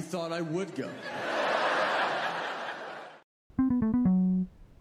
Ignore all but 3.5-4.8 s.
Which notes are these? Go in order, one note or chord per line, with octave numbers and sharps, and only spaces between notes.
C4
B3
A3
B3
F#3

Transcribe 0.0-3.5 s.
thought I would go.